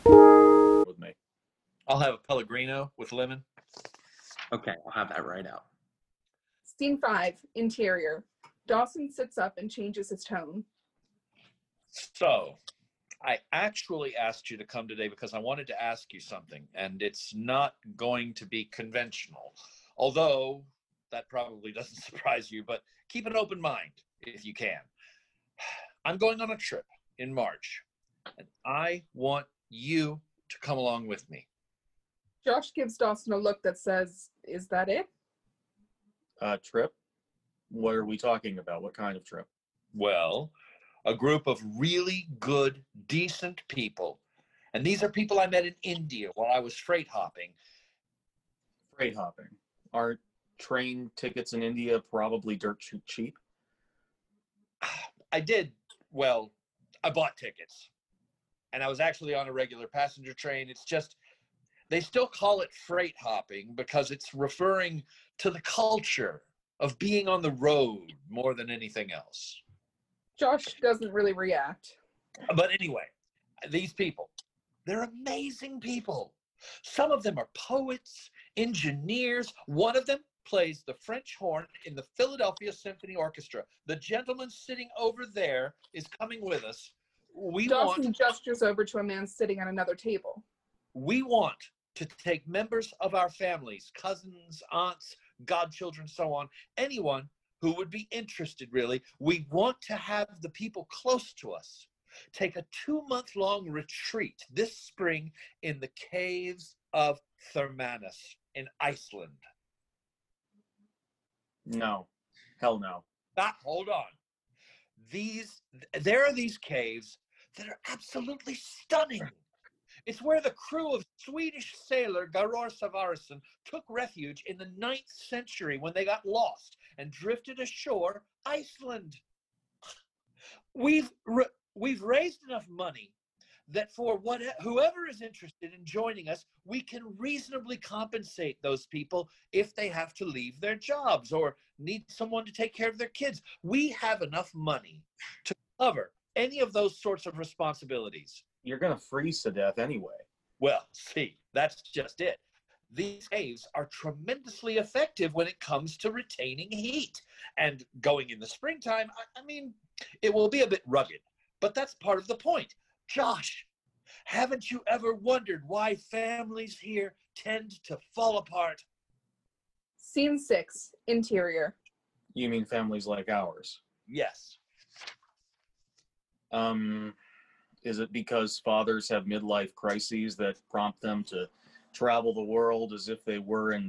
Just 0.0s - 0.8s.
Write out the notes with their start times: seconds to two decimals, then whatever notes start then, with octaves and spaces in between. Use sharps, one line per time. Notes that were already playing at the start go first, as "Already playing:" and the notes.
0.06 A#4
0.09 D#4
0.12 G#4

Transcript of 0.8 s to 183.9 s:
with me. I'll have a Pellegrino with lemon. Okay, I'll have that right out. Scene five, interior. Dawson sits up and changes his tone. So, I actually asked you to come today because I wanted to ask you something, and it's not going to be conventional. Although that probably doesn't surprise you, but keep an open mind if you can. I'm going on a trip in March, and I want you to come along with me. Josh gives Dawson a look that says, Is that it? Uh, trip? What are we talking about? What kind of trip? Well, a group of really good, decent people. And these are people I met in India while I was freight hopping. Freight hopping. Aren't train tickets in India probably dirt cheap? I did, well, I bought tickets. And I was actually on a regular passenger train. It's just, they still call it freight hopping because it's referring to the culture of being on the road more than anything else. Josh doesn't really react. But anyway, these people, they're amazing people. Some of them are poets, engineers. One of them plays the French horn in the Philadelphia Symphony Orchestra. The gentleman sitting over there is coming with us. We Dawson want gestures over to a man sitting at another table. we want to take members of our families, cousins, aunts, godchildren, so on, anyone who would be interested really. We want to have the people close to us take a two month long retreat this spring in the caves of Thermanus in Iceland. No. Hell no. Ah, hold on. These there are these caves that are absolutely stunning. It's where the crew of Swedish sailor Garor Savarason took refuge in the ninth century when they got lost and drifted ashore Iceland. We've ra- we've raised enough money that for what whoever is interested in joining us, we can reasonably compensate those people if they have to leave their jobs or need someone to take care of their kids. We have enough money to cover any of those sorts of responsibilities. You're going to freeze to death anyway. Well, see, that's just it. These caves are tremendously effective when it comes to retaining heat. And going in the springtime, I, I mean, it will be a bit rugged, but that's part of the point. Josh, haven't you ever wondered why families here tend to fall apart? Scene six, interior. You mean families like ours? Yes. Um, is it because fathers have midlife crises that prompt them to travel the world as if they were in